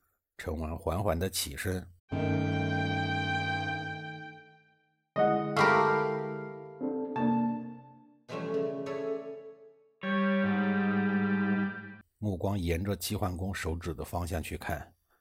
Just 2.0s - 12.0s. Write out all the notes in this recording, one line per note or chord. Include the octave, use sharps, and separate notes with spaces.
G2 D#3 A3 C#4 G5
D3 G#3 E4 D#5 F#5
A3 G4 A#4 F5 B5
C4 D4 A4
C3 A#3 D4 A5
B2 E3 F3 G3 A3 C#4
C#3
C#4 E4 G#4 A4 C#5 D5
G3 C#5
G#2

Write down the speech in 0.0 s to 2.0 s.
陈完缓缓地起身，